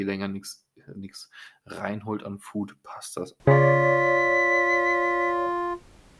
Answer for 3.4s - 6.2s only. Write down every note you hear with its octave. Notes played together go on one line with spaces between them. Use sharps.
C#3 F4 C#5 D5 B6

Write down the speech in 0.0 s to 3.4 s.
länger nix nix reinholt an Food, passt das